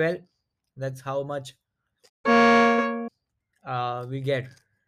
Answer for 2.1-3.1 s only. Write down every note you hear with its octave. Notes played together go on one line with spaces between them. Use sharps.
A#3 C#5